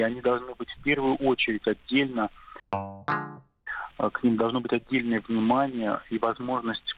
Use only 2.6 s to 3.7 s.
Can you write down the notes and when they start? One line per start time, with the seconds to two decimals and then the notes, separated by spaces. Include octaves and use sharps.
2.73 G2
3.08 D3 F3 G#3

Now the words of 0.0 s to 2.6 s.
они должны быть в первую очередь отдельно,